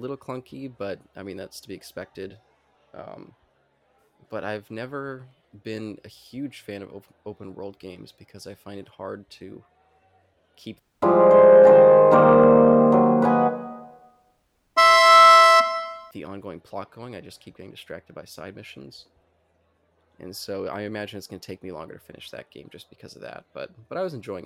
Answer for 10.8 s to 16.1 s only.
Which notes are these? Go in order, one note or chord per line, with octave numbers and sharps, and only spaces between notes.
F3 G3 G#3 E4
C5
D#3 C5 G#5 A5
D#3 G3 A#3 C5
F#3
B4 D#5 F#5 G#5
E5 C6 E6